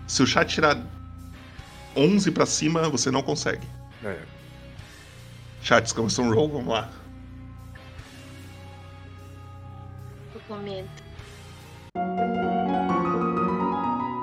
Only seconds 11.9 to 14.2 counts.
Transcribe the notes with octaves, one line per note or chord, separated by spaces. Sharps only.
F#3 F5
A#3 F5
F5
F#3 F#5
F#5
C#4 G#5
F#5
F3 C#6
D#6
A#3
D#6
F#3 D#6
B5
C#4 A#5
G#5
B2 A#5
B5